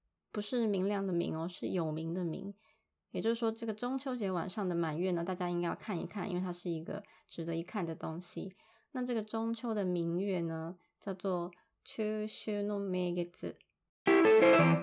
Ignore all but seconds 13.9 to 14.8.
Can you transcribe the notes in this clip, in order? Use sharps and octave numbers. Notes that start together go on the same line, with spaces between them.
E4 G4
A3 A4
E4 C5
E5
E3 D5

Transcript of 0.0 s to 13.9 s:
不是明亮的明哦，是有名的明。也就是说，这个中秋节晚上的满月呢，大家应该要看一看，因为它是一个值得一看的东西。那这个中秋的明月呢，叫做 Chushu no Megetsu。